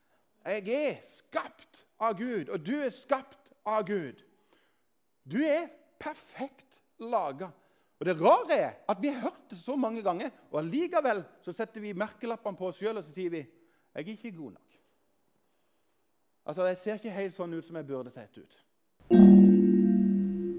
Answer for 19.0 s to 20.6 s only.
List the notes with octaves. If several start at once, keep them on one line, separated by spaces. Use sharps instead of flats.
G3 A#3 C#4 E4 F4